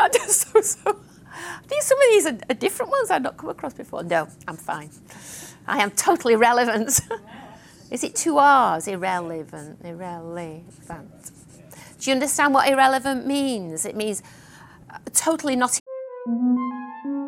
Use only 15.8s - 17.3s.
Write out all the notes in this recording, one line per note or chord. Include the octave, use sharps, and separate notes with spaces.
C5
B4
A#3
B3
C6
G#5
A5
C#4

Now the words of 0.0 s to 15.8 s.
I just so, so. These, some of these are, are different ones I've not come across before. No, I'm fine. I am totally relevant. Is it two R's? Irrelevant. Irrelevant. Do you understand what irrelevant means? It means uh, totally not